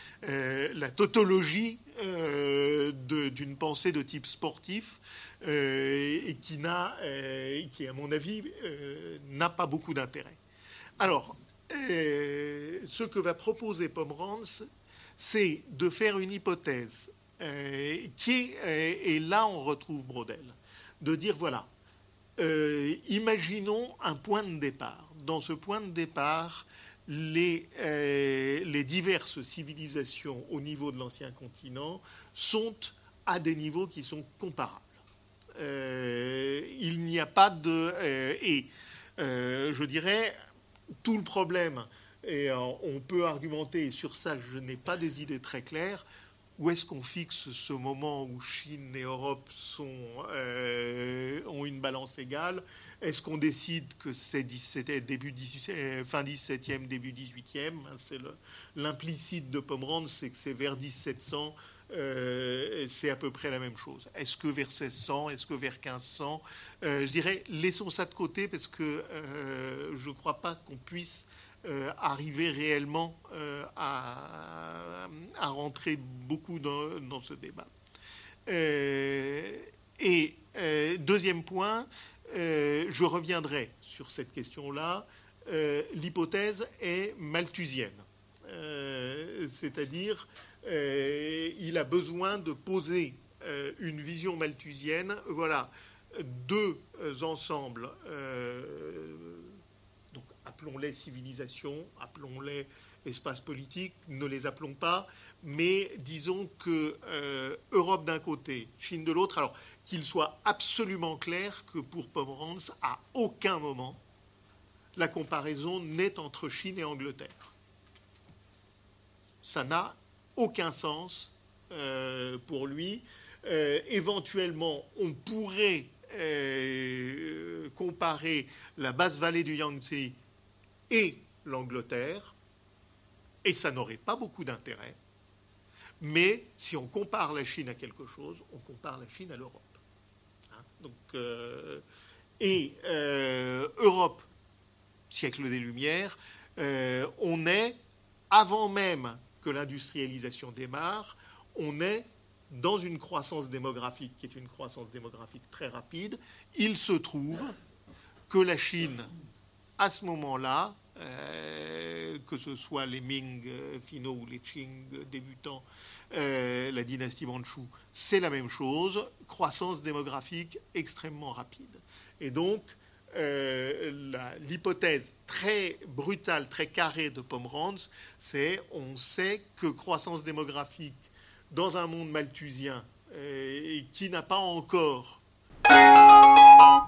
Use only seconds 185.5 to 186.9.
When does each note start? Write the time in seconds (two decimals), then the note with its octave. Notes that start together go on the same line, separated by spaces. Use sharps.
185.65 G#5
185.69 C#4 E4 G#4 F#5 A#5
185.96 E6
186.09 D#6
186.23 C#6
186.36 G#5 B5
186.59 B5 D#6